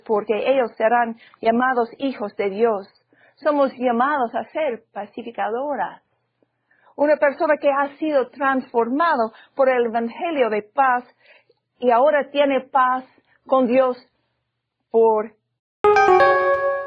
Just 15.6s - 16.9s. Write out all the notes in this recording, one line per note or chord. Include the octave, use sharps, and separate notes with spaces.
G#4
G5
F#4
C#5